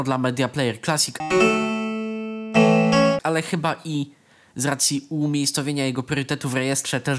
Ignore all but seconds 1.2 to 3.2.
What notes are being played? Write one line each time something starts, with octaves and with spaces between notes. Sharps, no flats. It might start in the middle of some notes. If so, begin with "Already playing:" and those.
Already playing: D#3
F#3 F#4
A3 A4
A2 E3 A3
C#4 C#5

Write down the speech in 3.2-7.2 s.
ale chyba i z racji umiejscowienia jego priorytetu w rejestrze też